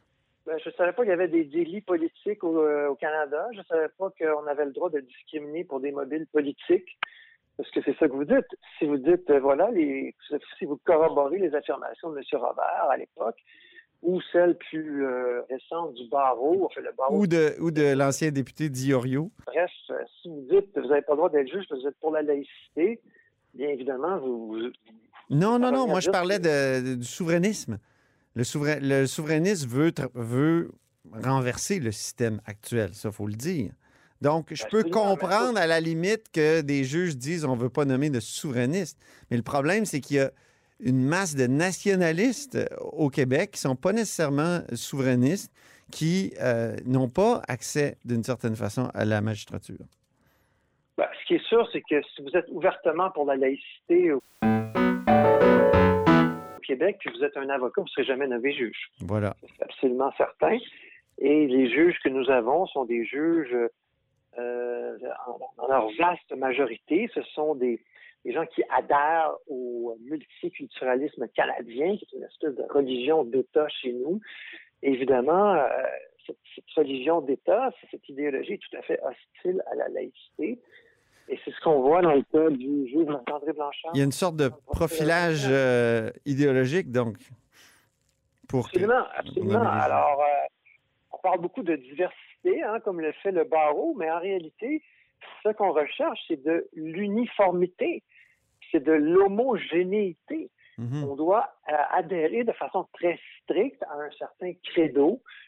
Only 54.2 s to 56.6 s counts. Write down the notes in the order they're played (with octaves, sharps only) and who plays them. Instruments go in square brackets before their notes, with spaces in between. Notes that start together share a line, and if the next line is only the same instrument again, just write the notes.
[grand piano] A2
F#3 B3
[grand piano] A2 [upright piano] D5 F#5
[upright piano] A4 C#5
A4
[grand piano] F#3 B3 [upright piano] B4
[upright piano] A4 C#5
[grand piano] F#2 [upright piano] A4
[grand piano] E3 B3 E4